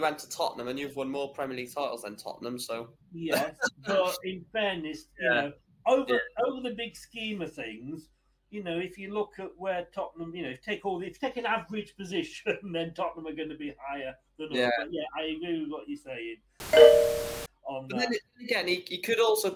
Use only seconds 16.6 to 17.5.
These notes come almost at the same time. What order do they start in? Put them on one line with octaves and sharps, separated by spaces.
D#5 A#4 D5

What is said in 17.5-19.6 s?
on But that. then again, he, he could also